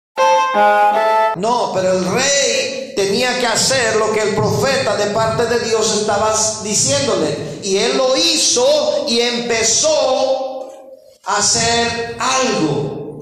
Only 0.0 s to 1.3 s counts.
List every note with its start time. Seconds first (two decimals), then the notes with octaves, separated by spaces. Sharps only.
0.18 C5 A5
0.54 G#3 G#5
0.93 A4 E5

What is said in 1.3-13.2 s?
No, pero el rey tenía que hacer lo que el profeta de parte de Dios estaba diciéndole. Y él lo hizo y empezó a hacer algo.